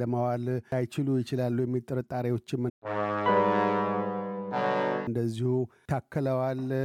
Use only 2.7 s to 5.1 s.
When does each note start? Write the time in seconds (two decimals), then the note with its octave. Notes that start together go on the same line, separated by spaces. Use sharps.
2.85 G#2
3.26 G3 B4 B5
4.52 B2 D3 F#3